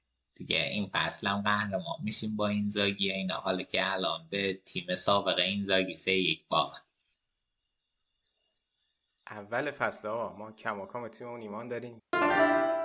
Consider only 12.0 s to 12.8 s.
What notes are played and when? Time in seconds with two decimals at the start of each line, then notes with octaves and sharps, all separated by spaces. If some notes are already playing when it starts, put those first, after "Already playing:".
12.13 F4
12.22 D4
12.30 G4
12.39 E4